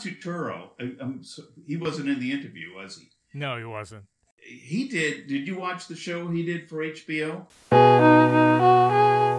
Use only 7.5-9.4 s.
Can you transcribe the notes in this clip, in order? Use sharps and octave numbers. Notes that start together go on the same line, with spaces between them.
B2 G#4
D#4
D#4
F#4
G#4